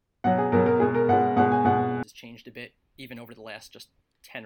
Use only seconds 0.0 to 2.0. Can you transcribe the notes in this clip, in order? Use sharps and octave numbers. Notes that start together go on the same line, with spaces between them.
B2 F#3 F#5
G#4
B2 F#3 A#4
A#4
B2 G#3 G#4
A#4
B2 G#3 F#5
B2 G#3 F#5
G#5
B2 G#3 F#5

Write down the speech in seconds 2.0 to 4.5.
has changed a bit, even over the last just ten